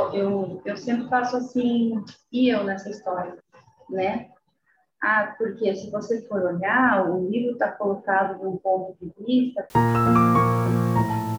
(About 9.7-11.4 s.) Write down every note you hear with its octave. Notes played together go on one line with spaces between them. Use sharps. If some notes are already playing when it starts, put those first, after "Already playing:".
A#2 A#5
E6
F3 A#3
D6
A#2 C#6
F3 A#3
A2 A#5
A5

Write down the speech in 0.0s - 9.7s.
eu, eu sempre faço assim, e eu nessa história, né? Ah, porque se você for olhar, o livro está colocado de um ponto de vista